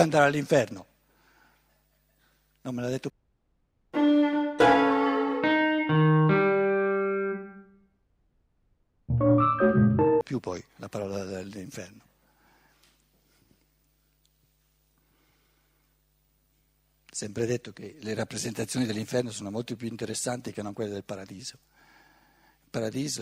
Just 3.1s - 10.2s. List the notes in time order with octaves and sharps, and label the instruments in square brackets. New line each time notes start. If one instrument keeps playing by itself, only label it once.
[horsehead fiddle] D4
[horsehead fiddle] C#4 A4 [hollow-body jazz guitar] B4 F5 G#5
[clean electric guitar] D#4
D#3
G3
[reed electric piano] D2 A#2
A#2 D4 C#5 C#6
D6 E6
A3 F#4 C#5 D#6 G6
F#2 A#2 C#3 G#3
D#4 A#4 A5